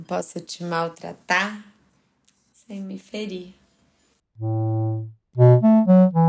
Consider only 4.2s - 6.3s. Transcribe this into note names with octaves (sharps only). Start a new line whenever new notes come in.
A2
B2
A3
F#3
E3